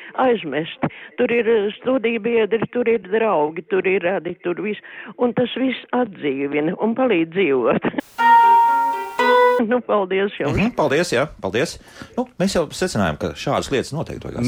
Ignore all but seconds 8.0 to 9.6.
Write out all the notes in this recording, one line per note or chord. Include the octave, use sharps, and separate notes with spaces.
B3 A#4 A#5
G4
C#4
G4
B3 B4 B5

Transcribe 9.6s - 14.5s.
nu, paldies jums. Mm -hmm, paldies, jā, paldies. Nu, mēs jau secinājām, ka šādas lietas noteikti vajag.